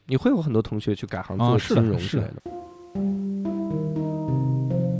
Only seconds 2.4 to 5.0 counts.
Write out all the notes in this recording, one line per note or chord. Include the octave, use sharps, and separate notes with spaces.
F4
G3
E4
D#3
D#4
C3
F3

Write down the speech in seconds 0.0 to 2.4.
你会有很多同学去改行啊，做金融之类的？